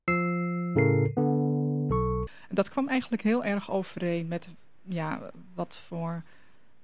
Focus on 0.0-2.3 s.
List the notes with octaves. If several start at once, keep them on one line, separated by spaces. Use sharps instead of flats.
F3 E6 C7
A2 C#3 A4 A#4 C7
D3 B3
B1 A4 C#6